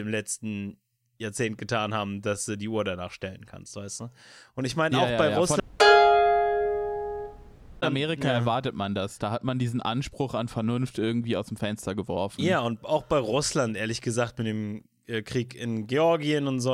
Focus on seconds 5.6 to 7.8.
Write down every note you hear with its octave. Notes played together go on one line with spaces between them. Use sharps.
G#4 D#5 F5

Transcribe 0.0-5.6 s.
im letzten Jahrzehnt getan haben, dass du die Uhr danach stellen kannst, weißt du? Und ich meine Ja, auch ja, bei ja. Russland.